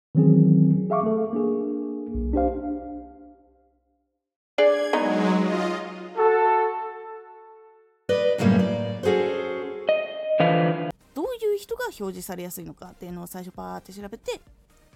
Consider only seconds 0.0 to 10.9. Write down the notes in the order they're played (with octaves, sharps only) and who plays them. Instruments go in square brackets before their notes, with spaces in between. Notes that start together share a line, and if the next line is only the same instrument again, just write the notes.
[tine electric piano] D#3 E3 F#3 C4 C#4 G#4
G#4 E5 F5 C#6 D6
A3 A4
A#3 D4 G#4
B1
D4 G4 C5 F5
[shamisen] D4 G#4 D5 [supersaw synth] G#6
[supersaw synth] F#3 G#3 [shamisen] B3 D#4
[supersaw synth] F4 D#5
[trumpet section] F#4 A4
[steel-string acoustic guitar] B4 D5 D#5
F#2 A2 C#3 G3 A#3 C#4
D5
C#4 F#4 G#4 A4 C5
[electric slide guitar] D#5
D3 E3 F3 B4 F5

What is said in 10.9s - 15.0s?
どういう人が表示されやすいのかっていうのを最初パーって調べて